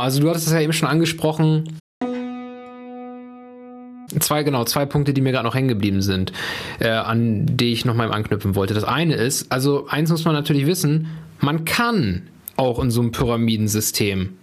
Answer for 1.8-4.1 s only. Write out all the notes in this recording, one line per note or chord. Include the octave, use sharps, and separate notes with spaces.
B3